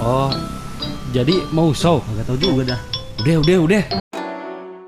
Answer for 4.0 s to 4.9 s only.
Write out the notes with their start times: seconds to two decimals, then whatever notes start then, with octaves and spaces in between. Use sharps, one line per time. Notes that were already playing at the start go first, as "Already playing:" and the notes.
4.13 C3 F#3 B3 C#4 D4 E4 A#4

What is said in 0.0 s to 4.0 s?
Oh, jadi mau show? Gak tau juga dah Udah, udah, udah.